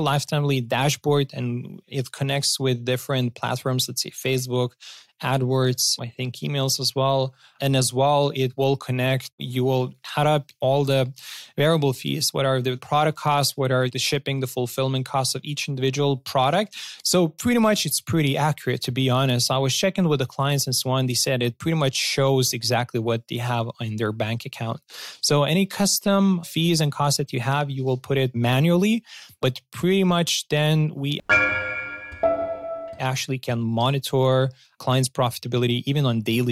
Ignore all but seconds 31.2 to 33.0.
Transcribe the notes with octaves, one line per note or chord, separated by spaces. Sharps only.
F6 G#6 C#7 D7
E5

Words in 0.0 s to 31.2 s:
lifetimely dashboard and it connects with different platforms. Let's say Facebook, AdWords, I think emails as well. And as well, it will connect, you will add up all the variable fees. What are the product costs? What are the shipping, the fulfillment costs of each individual product? So pretty much it's pretty accurate, to be honest. I was checking with the clients and so on. They said it pretty much shows exactly what they have in their bank account. So any custom fees and costs that you have, you will put it manually, but pretty much then we